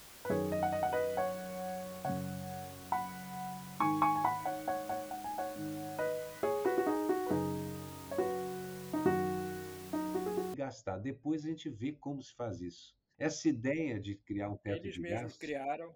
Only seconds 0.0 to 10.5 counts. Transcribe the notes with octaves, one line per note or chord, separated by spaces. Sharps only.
B4
F#2 D#3 G#4 C#5
D#5
F#5
D#5
F#5
B4 D#5
C#5 F#5
F#2 C#3 C#5 F#5
F#5 B5
G#2 D#3 G#5 C#6
G#5 C#6
G#5
F#5 B5
C#5 F#5
C#5 F#5
C#5 F#5
F#5
G#5
C#5 F#5
G#2 D#3
B4 D#5
G#4 C#5
F#4 B4
F#4
D#4 G#4
F#4
B4
F#2 C#3 D#4 G#4
C#5
F#4 B4
D#4
F#2 D#3 F#4
D#4
F#4
G#4
F#4